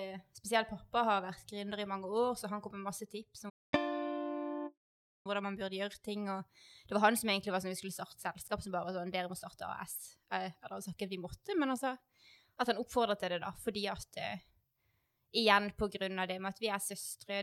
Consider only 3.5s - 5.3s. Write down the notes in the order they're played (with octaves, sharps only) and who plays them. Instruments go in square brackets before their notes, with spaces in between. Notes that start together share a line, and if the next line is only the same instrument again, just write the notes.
[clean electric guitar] D4 F4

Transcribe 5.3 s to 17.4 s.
hvordan man burde gjøre ting. Og det var han som egentlig var sånn vi skulle starte selskap, som bare sånn Dere må starte AS. Eh, Eller altså ikke at vi måtte, men altså at han oppfordret til det, da. Fordi at eh, Igjen på grunn av det med at vi er søstre.